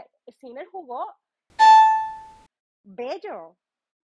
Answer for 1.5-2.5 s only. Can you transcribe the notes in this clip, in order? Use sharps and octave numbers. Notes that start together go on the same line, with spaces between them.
A5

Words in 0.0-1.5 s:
Sinner jugó